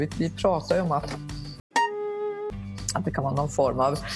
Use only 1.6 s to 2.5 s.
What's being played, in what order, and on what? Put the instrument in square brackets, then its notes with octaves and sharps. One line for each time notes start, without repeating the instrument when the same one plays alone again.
[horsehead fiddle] G#4 [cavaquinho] A#5